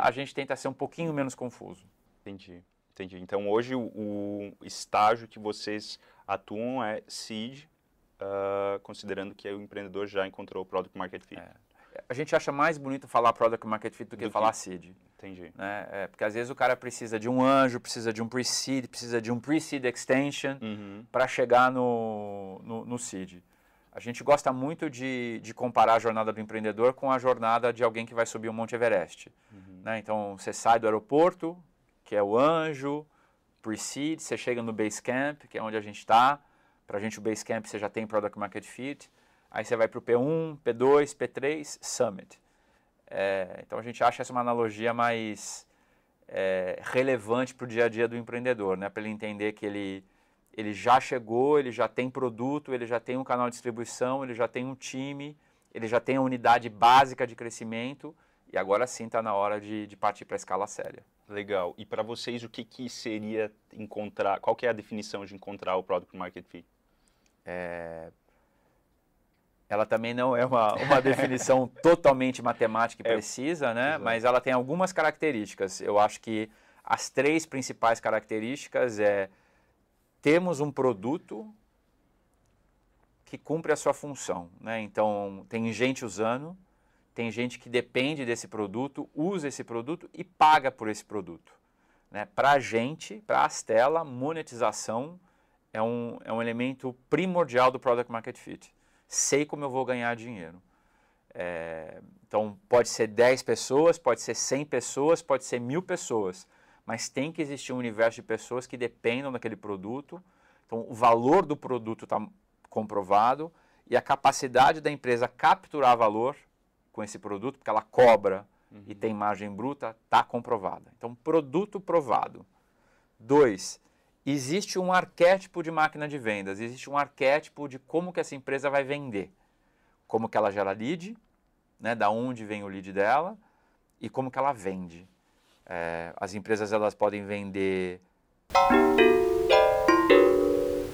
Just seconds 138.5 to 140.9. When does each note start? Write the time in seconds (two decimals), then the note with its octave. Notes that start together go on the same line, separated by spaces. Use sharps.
138.55 C#5 F#5 G5 A#5 C6 E6
138.70 B3 D#4 G4
138.98 F4 F#4 A4 F5
139.50 A4 C5 D5 D#5 G5 B5
139.88 E4 F4 C6
140.10 D4 F#4 G#4 A#4 B4 C#5